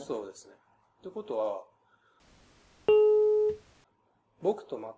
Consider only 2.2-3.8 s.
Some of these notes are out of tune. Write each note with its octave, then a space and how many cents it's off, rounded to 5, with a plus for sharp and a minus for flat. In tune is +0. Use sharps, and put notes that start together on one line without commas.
G#4 +40